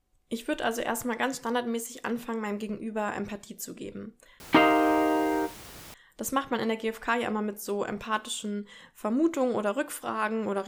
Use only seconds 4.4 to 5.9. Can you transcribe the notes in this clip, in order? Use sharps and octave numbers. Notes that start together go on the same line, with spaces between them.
D#4 G4 A#4 C5 D#5 F5